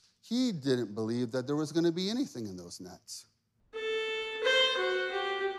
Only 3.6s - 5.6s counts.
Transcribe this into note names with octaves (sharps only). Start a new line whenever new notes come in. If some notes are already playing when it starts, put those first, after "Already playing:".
A4
C5
F#4
G4